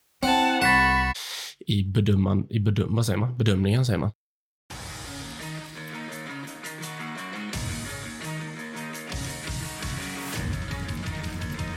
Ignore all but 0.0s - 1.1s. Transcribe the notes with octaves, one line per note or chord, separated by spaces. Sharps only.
C4 E4 F#5 A5
C2 F#5 B5 C#6 A6 B6 E7